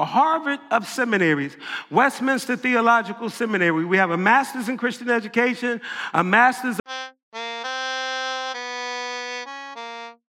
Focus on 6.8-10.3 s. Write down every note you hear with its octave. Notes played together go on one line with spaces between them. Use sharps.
C4
A#3
C4
B3
C#4
A#3